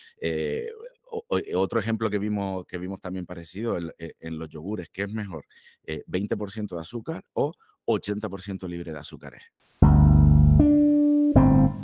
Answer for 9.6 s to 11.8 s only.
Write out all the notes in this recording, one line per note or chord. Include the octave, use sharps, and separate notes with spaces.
G1 D2
D4
G1 A2 C4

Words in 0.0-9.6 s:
Eh, otro ejemplo que vimos, que vimos también parecido en, eh, los yogures, ¿qué es mejor? ¿20% eh, de azúcar o 80% libre de azúcares?